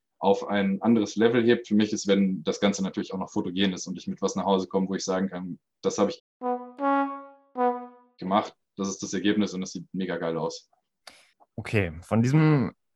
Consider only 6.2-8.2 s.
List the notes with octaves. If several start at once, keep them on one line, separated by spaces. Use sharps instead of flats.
B3
C#4
B3